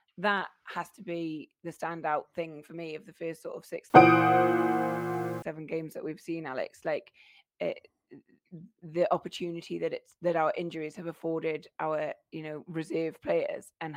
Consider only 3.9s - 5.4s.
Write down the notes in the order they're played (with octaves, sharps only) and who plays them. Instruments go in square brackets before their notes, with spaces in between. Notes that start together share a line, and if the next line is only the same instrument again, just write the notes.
[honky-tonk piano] A#2 E3 C5 F#5 D#6 D7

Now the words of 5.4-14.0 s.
seven games that we've seen, Alex. Like it, the opportunity that it's that our injuries have afforded our, you know, reserve players and